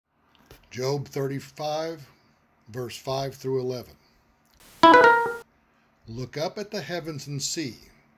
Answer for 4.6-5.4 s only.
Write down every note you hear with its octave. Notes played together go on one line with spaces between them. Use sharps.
E4
B4
A#4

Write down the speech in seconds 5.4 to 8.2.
Look up at the heavens and see.